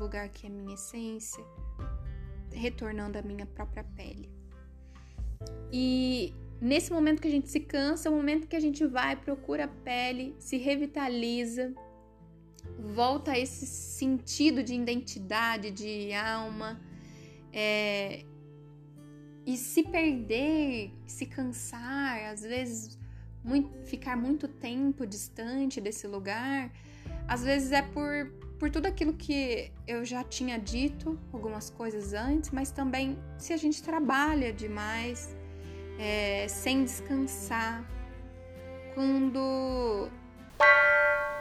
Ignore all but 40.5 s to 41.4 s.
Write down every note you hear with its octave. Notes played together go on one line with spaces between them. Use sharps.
D5 A5 C#6 F6 G6 B6